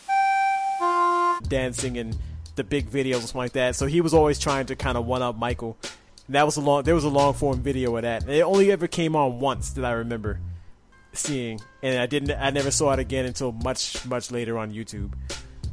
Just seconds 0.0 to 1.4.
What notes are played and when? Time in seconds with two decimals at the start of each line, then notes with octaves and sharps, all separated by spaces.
0.09 G5
0.80 F4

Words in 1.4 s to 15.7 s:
dancing and the big videos and stuff like that. So he was always trying to kind of one up Michael. That was a long. There was a long form video of that. And it only ever came on once that I remember seeing, and I didn't. I never saw it again until much much later on YouTube.